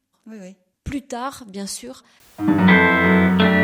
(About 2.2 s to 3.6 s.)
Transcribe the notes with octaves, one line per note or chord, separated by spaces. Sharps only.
G#2
G2
F#2
F2 B3 E4 A4 C5
F#2
A3 D4 G4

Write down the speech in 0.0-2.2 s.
oui, oui. Plus tard, bien sûr,